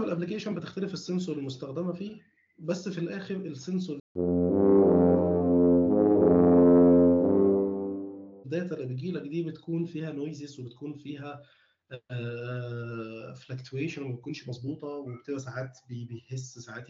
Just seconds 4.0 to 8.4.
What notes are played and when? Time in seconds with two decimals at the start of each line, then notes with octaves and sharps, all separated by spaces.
4.16 F2
4.50 G2
4.83 F2
5.17 F2
5.86 G#2
6.19 F2
7.21 G2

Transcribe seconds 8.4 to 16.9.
داتا اللي بتجي لك دي بتكون فيها نويزز وبتكون فيها fluctuation وما بتكونش مظبوطة وبتبقى ساعات بيهس ساعات